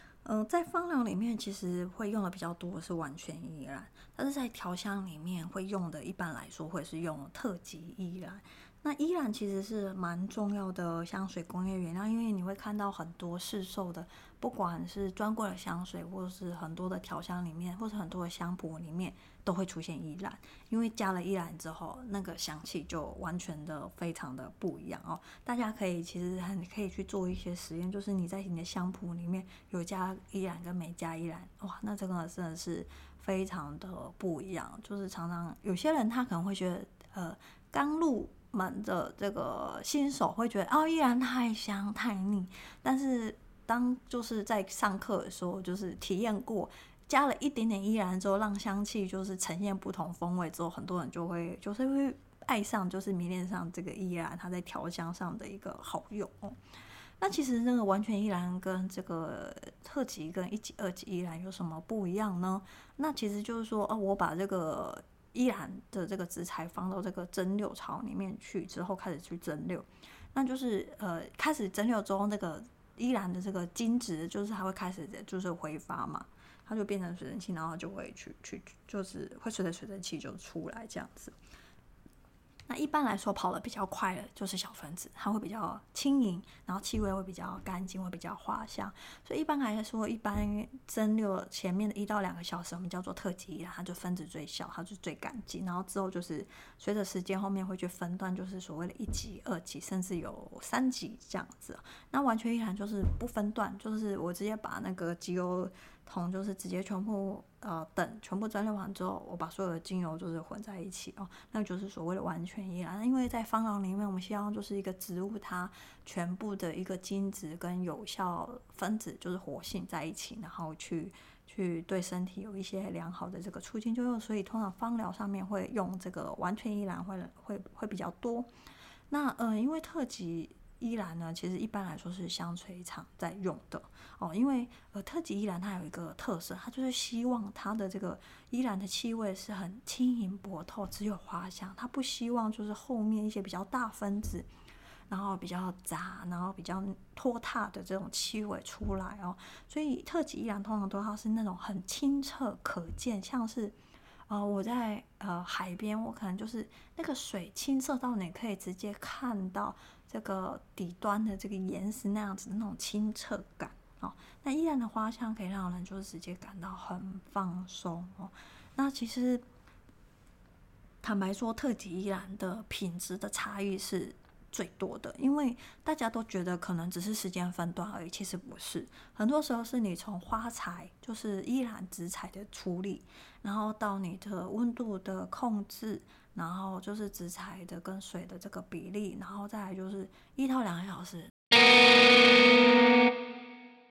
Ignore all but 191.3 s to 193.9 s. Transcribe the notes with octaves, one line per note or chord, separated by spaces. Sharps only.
A#3 B3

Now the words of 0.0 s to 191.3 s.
嗯、在芳疗里面，其实会用的比较多是完全依兰，但是在调香里面会用的，一般来说会是用特级依兰。那依兰其实是蛮重要的香水工业原料，因为你会看到很多市售的，不管是专柜的香水，或者是很多的调香里面，或者很多的香谱里面，都会出现依兰。因为加了依兰之后，那个香气就完全的非常的不一样哦。大家可以其实很可以去做一些实验，就是你在你的香谱里面有加依兰跟没加依兰，哇，那这个真的是非常的不一样。就是常常有些人他可能会觉得，呃，刚入们的这个新手会觉得哦，依兰太香太腻，但是当就是在上课的时候，就是体验过加了一点点依兰之后，让香气就是呈现不同风味之后，很多人就会就是会爱上，就是迷恋上这个依兰，它在调香上的一个好用。那其实那个完全依兰跟这个特级跟一级、二级依兰有什么不一样呢？那其实就是说，哦，我把这个。依兰的这个植材放到这个蒸馏槽里面去之后，开始去蒸馏，那就是呃开始蒸馏之后，那个依兰的这个精值就是它会开始就是挥发嘛，它就变成水蒸气，然后就会去去就是会随着水蒸气就出来这样子。那一般来说，跑得比较快的就是小分子，它会比较轻盈，然后气味会比较干净，会比较花香。所以一般来说，一般蒸馏前面的一到两个小时，我们叫做特级，它就分子最小，它就最干净。然后之后就是随着时间后面会去分段，就是所谓的一级、二级，甚至有三级这样子。那完全依兰就是不分段，就是我直接把那个机油桶就是直接全部。呃，等全部蒸馏完之后，我把所有的精油就是混在一起哦，那就是所谓的完全依兰。因为在芳疗里面，我们希望就是一个植物它全部的一个精质跟有效分子就是活性在一起，然后去去对身体有一些良好的这个促进作用，所以通常芳疗上面会用这个完全依兰会会会比较多。那呃，因为特级依兰呢，其实一般来说是香水厂在用的哦，因为呃特级依兰它有一个特色，它就是希望它的这个依兰的气味是很轻盈薄透，只有花香，它不希望就是后面一些比较大分子。然后比较杂，然后比较拖沓的这种气味出来哦，所以特级依兰通常都它是那种很清澈可见，像是呃我在呃海边，我可能就是那个水清澈到你可以直接看到这个底端的这个岩石那样子的那种清澈感哦。那依兰的花香可以让人就是直接感到很放松哦。那其实坦白说，特级依兰的品质的差异是。最多的，因为大家都觉得可能只是时间分段而已，其实不是。很多时候是你从花材，就是依兰植材的处理，然后到你的温度的控制，然后就是植材的跟水的这个比例，然后再来就是一到两个小时。